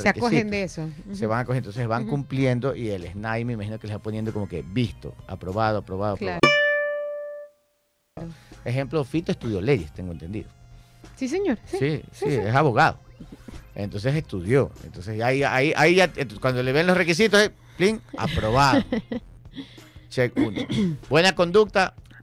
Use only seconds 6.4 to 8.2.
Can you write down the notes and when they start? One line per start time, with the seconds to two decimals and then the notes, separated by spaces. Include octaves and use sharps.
6.43 D5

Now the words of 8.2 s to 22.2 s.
aprobado. Ejemplo, Fito estudió leyes, tengo entendido. Sí, señor. Sí. Sí, sí, sí. es abogado. Entonces estudió. Entonces ahí, ahí, ahí ya, cuando le ven los requisitos, eh, plin, aprobado. Check uno. Buena conducta,